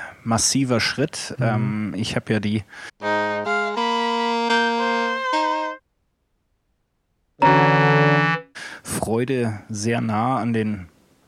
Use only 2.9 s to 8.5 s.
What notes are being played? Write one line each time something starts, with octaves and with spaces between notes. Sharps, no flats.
G#2 D#4
G#3 F5
A#3 B5
A#3 G6
C5
D#4
D3 E3 C#4 F#4 A#5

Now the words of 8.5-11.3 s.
Freude, sehr nah an den